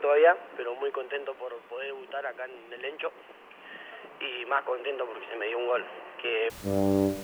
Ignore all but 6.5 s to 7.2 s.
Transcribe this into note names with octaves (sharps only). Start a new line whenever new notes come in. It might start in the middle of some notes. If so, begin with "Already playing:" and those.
G2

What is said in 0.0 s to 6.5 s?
todavía, pero muy contento por poder debutar acá en el Encho y más contento porque se me dio un gol, que